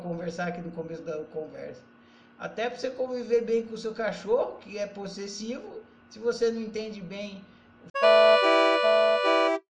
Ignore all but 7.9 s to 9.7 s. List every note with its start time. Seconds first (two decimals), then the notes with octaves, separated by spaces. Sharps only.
7.95 C#5
8.02 A3 B4 D5
8.42 E4 G4
8.83 A3
9.24 E4 G4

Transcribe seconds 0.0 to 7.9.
conversar aqui no começo da conversa. Até para você conviver bem com o seu cachorro, que é possessivo, se você não entende bem o